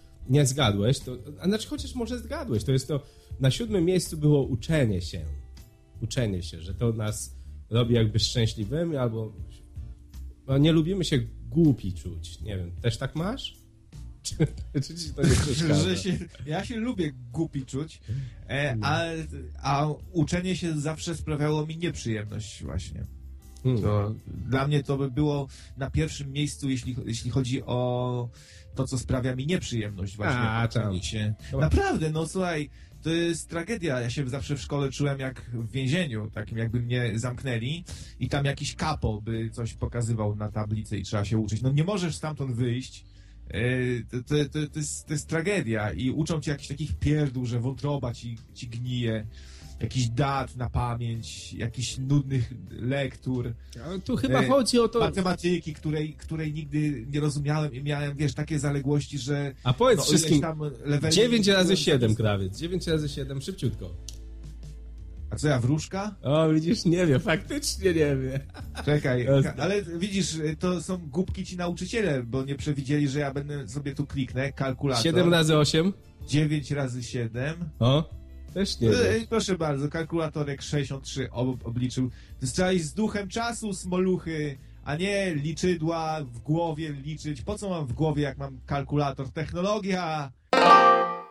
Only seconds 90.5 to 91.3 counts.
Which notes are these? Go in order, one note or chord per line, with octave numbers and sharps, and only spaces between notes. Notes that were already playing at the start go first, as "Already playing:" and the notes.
F3 A#3 C4 G4 A#4